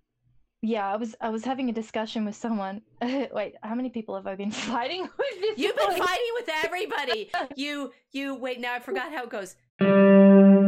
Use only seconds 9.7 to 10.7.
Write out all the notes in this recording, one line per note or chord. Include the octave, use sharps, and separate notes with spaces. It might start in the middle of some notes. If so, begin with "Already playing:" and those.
G3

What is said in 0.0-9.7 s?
yeah, I was I was having a discussion with someone. wait, how many people have I been fighting with? You've been fighting with everybody. you you wait now. I forgot how it goes.